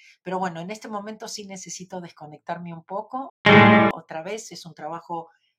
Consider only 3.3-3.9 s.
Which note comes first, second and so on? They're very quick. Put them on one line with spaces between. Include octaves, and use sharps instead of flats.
G#3 G3 A2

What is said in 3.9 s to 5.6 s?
Otra vez es un trabajo